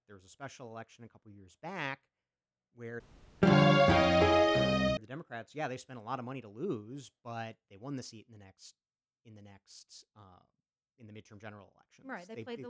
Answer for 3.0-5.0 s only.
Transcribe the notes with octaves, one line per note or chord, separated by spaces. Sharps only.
D3 F3 G3 C#5 F5
F2 E4 D#5 G5
E4 G#4
C2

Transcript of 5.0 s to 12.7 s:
the democrats yeah they spent a lot of money to lose but they won the seat in the next in the next uh, in the midterm general elections Right. They, played the